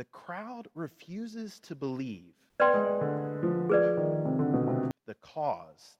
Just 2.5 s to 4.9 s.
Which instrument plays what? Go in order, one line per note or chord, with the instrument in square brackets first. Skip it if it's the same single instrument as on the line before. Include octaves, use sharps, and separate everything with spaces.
[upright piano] B3 [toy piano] B4 D5 G5 C6
[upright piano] G#3
D3
F3
[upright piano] F3 [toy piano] G#4 B4 D5
[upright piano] D#3
C3
D3
B2
C3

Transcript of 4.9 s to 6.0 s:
the cause